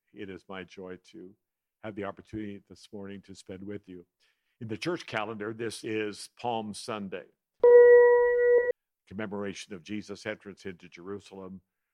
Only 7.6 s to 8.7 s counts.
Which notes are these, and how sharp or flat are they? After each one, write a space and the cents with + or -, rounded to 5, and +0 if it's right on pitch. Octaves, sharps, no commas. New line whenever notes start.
B4 -35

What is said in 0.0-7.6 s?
it is my joy to have the opportunity this morning to spend with you. In the church calendar, this is Palm Sunday,